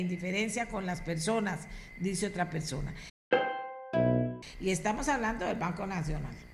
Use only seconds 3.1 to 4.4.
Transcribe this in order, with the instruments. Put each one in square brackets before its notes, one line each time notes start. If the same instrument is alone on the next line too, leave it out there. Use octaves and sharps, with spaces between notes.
[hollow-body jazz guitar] C5 G5
[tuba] B1 [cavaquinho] E4